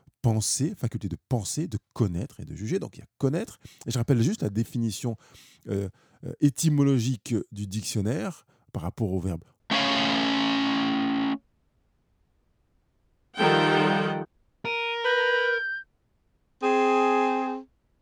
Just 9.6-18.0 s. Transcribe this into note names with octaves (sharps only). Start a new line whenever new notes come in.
A3 C#4 C#5 F5
D#3 F3 G3 A4 F#5 G5
A#4 D#7
B4 G6
C4 G#4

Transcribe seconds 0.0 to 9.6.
penser, faculté de penser, de connaître et de juger. Donc il y a connaître. Et je rappelle juste la définition euh, euh, étymologique du dictionnaire par rapport au verbe